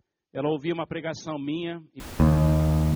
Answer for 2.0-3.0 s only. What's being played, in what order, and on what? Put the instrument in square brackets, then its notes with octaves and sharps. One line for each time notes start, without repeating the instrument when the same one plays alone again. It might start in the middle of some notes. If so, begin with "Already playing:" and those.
[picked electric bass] D#2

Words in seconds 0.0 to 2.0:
ela ouviu uma pregação minha e